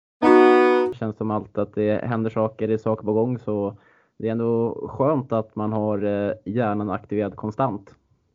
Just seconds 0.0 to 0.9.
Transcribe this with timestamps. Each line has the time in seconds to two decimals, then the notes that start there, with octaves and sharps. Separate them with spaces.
0.22 B3 D#4 F#4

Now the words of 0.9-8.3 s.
Känns som allt att det händer saker, det är saker på gång. Så det är ändå skönt att man har eh, hjärnan aktiverad konstant.